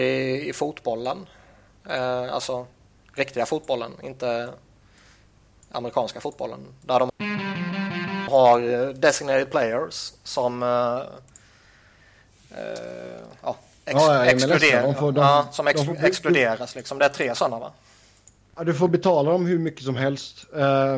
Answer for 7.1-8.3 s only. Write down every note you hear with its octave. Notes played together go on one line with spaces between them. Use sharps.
G#3
G3
F3
G3
F3
G3